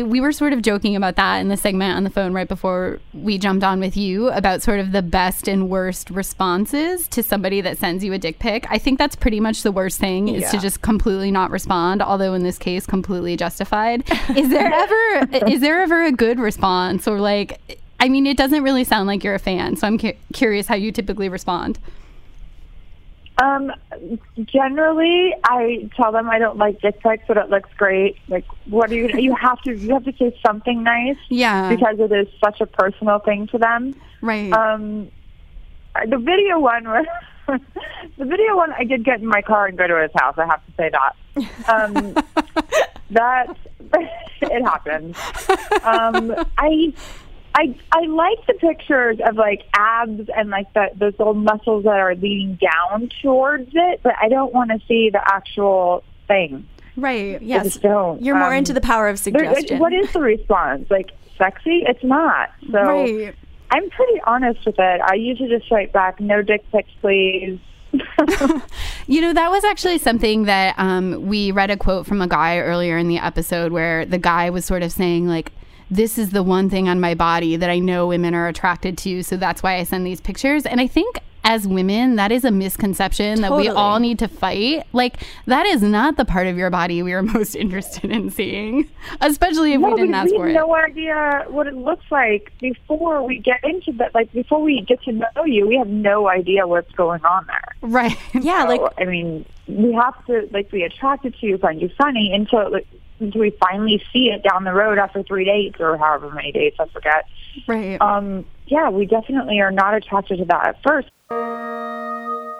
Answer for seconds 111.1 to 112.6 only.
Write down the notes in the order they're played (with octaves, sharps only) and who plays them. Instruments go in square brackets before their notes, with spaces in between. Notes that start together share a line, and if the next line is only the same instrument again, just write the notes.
[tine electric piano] A#3 [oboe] D#5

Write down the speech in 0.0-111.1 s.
We were sort of joking about that in the segment on the phone right before we jumped on with you about sort of the best and worst responses to somebody that sends you a dick pic. I think that's pretty much the worst thing is to just completely not respond. Although in this case, completely justified. Is there ever is there ever a good response or like? I mean, it doesn't really sound like you're a fan, so I'm cu- curious how you typically respond. Um, generally, I tell them I don't like dick pics, but it looks great. Like, what do you? You have to. You have to say something nice Yeah, because it is such a personal thing to them. right. Um, the video one was the video one. I did get in my car and go to his house. I have to say that. Um, that it happens. Um, I. I I like the pictures of like abs and like the those little muscles that are leading down towards it, but I don't want to see the actual thing. right. Yes. don't. You're more Um, into the power of there- suggestion. What is the response? Like sexy? It's not. So Right. I'm pretty honest with it. I usually just write back, no dick pics, please. You know, that was actually something that um, we read a quote from a guy earlier in the episode where the guy was sort of saying, like, this is the one thing on my body that I know women are attracted to. So that's why I send these pictures. And I think as women, that is a misconception that we all need to fight. Like, that is not the part of your body we are most interested in seeing, especially if no, we didn't we, ask we for have it. no idea what it looks like before we get into that. Like before we get to know you, we have no idea what's going on there. Right. yeah, like I mean, we have to like be attracted to you, find you funny until like, until we finally see it down the road after three dates or however many dates I forget. Right. um, yeah, we definitely are not attracted to that at first.